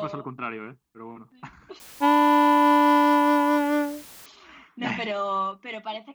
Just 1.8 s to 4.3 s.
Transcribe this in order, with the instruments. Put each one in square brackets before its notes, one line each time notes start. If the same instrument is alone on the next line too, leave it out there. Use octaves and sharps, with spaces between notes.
[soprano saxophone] D4 [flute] B5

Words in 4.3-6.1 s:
No, pero, pero parece